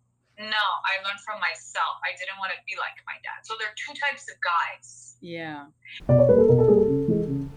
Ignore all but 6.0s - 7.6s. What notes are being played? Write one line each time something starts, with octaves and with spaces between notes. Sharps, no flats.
B2 D5
C#5
G3 A#3 B4
A4
B2 A#4
A4
G3 A#3 G#4
A4
C#3
E3 G#3
C#3